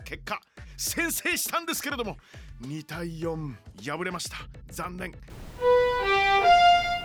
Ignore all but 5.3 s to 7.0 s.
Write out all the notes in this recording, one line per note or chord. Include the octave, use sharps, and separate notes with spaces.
B4
G4
F5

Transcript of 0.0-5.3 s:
結果先制したんですけれども 2対4敗れました。残念、